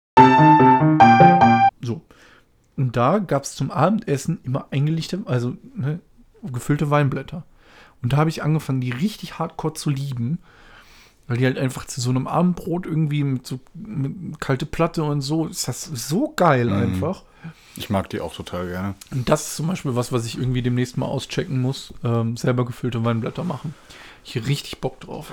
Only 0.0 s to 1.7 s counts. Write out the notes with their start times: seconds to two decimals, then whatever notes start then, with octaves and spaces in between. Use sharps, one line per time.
0.17 C3 A5
0.38 D#3
0.59 C3
0.80 D#3
1.00 A#2 G5
1.20 F3
1.41 A#2 G5